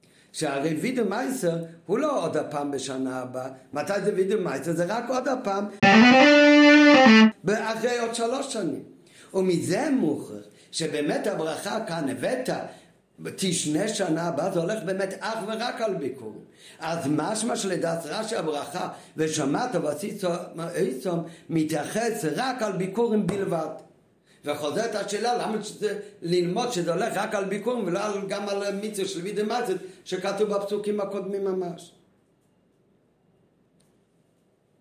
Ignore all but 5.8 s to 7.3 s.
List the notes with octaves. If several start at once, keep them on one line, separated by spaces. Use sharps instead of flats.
G3
A3
B3
C4
D4
C4
A3